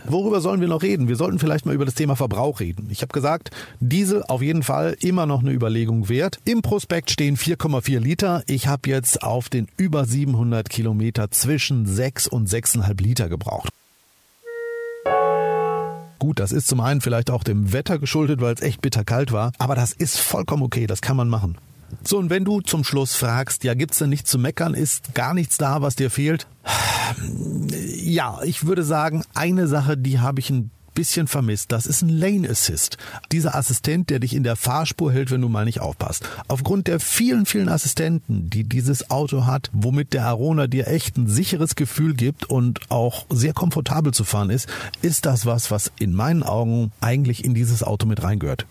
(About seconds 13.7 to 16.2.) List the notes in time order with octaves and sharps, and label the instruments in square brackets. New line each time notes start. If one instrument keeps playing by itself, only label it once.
[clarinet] A#4
[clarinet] E3 [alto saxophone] A4 [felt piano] C#5 F#5